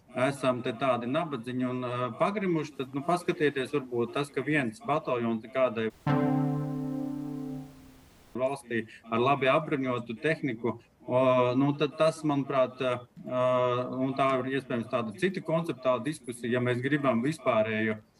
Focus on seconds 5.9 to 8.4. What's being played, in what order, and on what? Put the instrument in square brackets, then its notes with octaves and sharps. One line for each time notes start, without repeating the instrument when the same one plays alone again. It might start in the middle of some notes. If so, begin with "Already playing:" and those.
[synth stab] D3 C4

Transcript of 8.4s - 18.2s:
valstī ar labi apbruņotu tehniku. Uh, nu, tas, manuprāt, uh, tā ir iespējams tāda cita konceptuāla diskusija, ja mēs gribam vispārēju